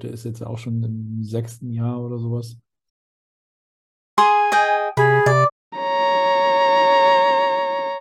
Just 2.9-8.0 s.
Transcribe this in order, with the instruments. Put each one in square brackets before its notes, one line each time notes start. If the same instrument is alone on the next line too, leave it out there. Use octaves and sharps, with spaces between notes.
[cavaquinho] G#4 C6 D#6 [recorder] G#5
[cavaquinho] G#4 D#5 G5
[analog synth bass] C3 [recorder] G#4 [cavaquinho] B5
[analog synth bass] C3 [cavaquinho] D5
[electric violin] C#5 A#5